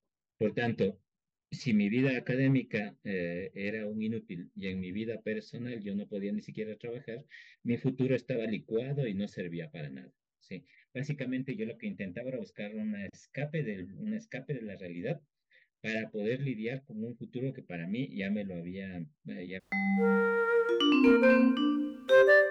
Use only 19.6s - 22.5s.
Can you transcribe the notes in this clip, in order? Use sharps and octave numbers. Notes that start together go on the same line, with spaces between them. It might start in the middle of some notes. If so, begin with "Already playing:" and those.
G3
A#4
F4
D4
C4
A#3 A#4
A#3 C5
C4
D4
G4 C5
D5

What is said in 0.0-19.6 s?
por tanto, si mi vida académica eh, era un inútil y en mi vida personal yo no podía ni siquiera trabajar, mi futuro estaba licuado y no servía para nada. Sí, básicamente yo lo que intentaba era buscar un escape de, un escape de la realidad para poder lidiar con un futuro que para mí ya me lo habían, eh, ya